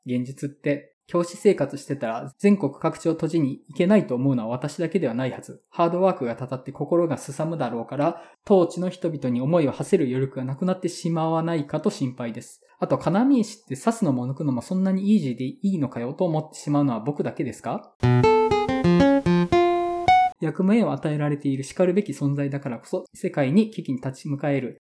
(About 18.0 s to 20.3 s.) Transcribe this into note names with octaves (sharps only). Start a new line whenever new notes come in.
B2
A4
G#4
C4
F3
C#4
F3
F4
F#5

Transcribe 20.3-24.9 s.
役目を与えられている叱るべき存在だからこそ、世界に危機に立ち向かえる。